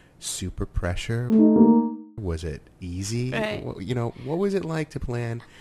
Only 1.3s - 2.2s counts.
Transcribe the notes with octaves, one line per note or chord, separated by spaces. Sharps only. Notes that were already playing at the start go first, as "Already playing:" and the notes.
Already playing: A3
D#4
A#3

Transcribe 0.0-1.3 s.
super pressure?